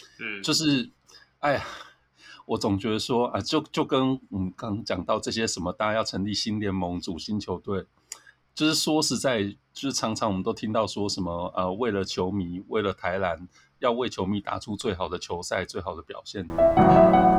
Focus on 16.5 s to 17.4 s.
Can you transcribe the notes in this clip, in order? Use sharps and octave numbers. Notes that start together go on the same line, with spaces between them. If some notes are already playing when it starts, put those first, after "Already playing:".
Already playing: E2
E5
A1 A2 F#3 F#5
E5
F#5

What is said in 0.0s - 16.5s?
嗯，就是。哎呀，我总觉得说啊，就就跟我们刚讲到这些什么，大家要成立新联盟、组新球队，就是说实在，就是常常我们都听到说什么呃，为了球迷，为了台篮，要为球迷打出最好的球赛、最好的表现。